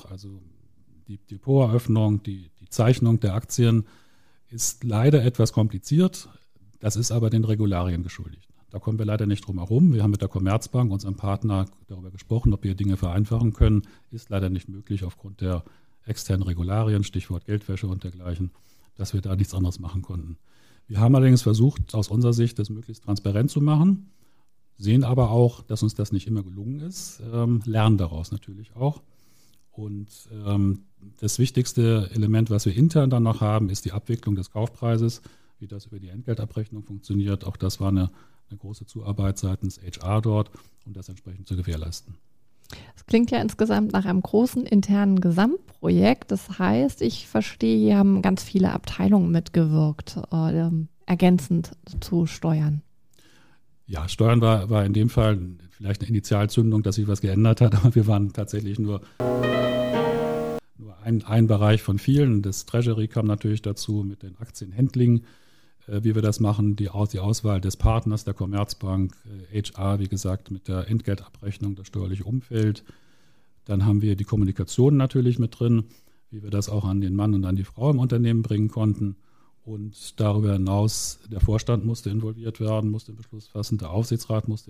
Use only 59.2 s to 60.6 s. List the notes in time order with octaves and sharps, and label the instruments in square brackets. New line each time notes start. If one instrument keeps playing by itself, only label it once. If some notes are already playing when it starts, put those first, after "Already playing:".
Already playing: [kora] B2 G#3 C#4 E5
D#5
E5
D#5
D#3 A#3 C#4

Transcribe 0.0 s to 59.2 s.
Also die Depoteröffnung, die, die Zeichnung der Aktien ist leider etwas kompliziert. Das ist aber den Regularien geschuldigt. Da kommen wir leider nicht drum herum. Wir haben mit der Commerzbank, unserem Partner, darüber gesprochen, ob wir Dinge vereinfachen können. Ist leider nicht möglich aufgrund der externen Regularien, Stichwort Geldwäsche und dergleichen, dass wir da nichts anderes machen konnten. Wir haben allerdings versucht, aus unserer Sicht das möglichst transparent zu machen, sehen aber auch, dass uns das nicht immer gelungen ist, ähm, lernen daraus natürlich auch. Und ähm, das wichtigste Element, was wir intern dann noch haben, ist die Abwicklung des Kaufpreises, wie das über die Entgeltabrechnung funktioniert. Auch das war eine eine große Zuarbeit seitens HR dort, um das entsprechend zu gewährleisten. Es klingt ja insgesamt nach einem großen internen Gesamtprojekt. Das heißt, ich verstehe, hier haben ganz viele Abteilungen mitgewirkt, äh, ergänzend zu Steuern. Ja, Steuern war, war in dem Fall vielleicht eine Initialzündung, dass sich was geändert hat, aber wir waren tatsächlich nur,